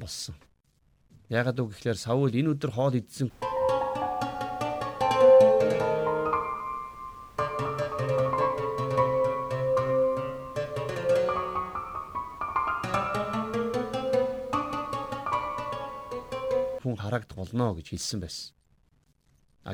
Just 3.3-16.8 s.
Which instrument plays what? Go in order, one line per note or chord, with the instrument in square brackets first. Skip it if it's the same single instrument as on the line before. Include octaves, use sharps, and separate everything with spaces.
[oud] C4 [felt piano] A5 B5
[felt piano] A#5
A5 B5
[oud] C#4
[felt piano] G#5 A#5
[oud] D4
[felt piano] F#5 G#5
[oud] C#4
C#4
D4
C#4
[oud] C4 [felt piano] G5 A5
[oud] C4
B3
A3
D#3
E3
[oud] D#3 [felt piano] A5 B5
[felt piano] A#5 C6
D#6
C6 D6
[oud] D3 [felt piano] C6 D6
[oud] C#3
[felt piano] D6 E6
[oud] D3
[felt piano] D6
C#6 D#6
[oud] C3
C#3
[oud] C3 [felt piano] D6
[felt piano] C#6
C6
[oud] D3
[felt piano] B5 C#6
[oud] C#3
C3
C#3
[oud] C3 [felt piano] B5 C#6
[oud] C#3
C3
[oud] C3 [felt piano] C6 D6
[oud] C#3
D3
C#3
F#3
F3
F3
F#3
[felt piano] D6
C#6 D#6
C#6 D#6
D6 E6
C#6 D#6
B5 C#6
D6
C#6
C6 D6
D#6 F6
[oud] F#3
[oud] G3 [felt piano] D6 E6
[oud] G#3
A3
A#3
B3
C4
B3
[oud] D4 [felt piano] C#6 D#6
[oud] D4
C#4
C#4
[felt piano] D6
[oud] D4 [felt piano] B5 C#6
[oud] D4
C#4
B3
C4
B3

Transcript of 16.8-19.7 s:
хүн харагдах болно гэж хэлсэн байсан. А